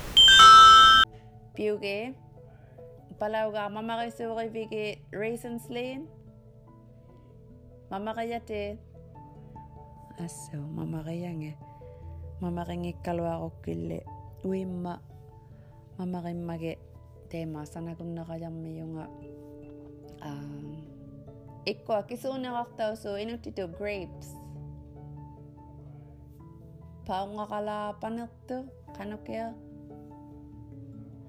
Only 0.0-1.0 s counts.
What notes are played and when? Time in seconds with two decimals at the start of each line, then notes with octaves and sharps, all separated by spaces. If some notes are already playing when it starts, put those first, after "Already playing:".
0.17 G7
0.28 G6
0.39 E6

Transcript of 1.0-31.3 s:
piuge, palauga mamarisuuri vigi raisins liin mamariyate. Asso mamariyange. Mamariŋikkaluarukkille ma mamarimmage テーマさなくんながやんみよが一個はキスをながったうそいのちとグレープスパウがからパネットカノケア